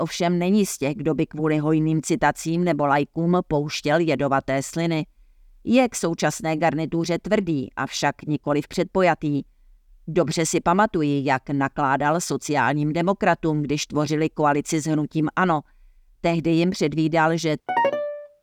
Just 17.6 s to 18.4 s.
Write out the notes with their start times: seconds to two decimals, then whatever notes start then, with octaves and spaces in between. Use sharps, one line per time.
17.69 F#5
17.77 A#5
17.85 C#5
17.93 D5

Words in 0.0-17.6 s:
ovšem není z těch, kdo by kvůli hojným citacím nebo lajkům pouštěl jedovaté sliny. Je k současné garnituře tvrdý, avšak nikoliv předpojatý. Dobře si pamatuji, jak nakládal sociálním demokratům, když tvořili koalici s hnutím ANO. Tehdy jim předvídal, že